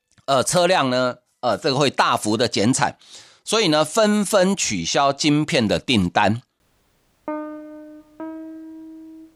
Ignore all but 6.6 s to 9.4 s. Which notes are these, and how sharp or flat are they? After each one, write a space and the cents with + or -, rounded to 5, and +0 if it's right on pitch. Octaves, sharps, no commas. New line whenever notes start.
D#4 -40
D#4 +45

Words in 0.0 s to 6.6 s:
呃，车辆呢，呃，这个会大幅的减产。所以呢，纷纷取消晶片的订单。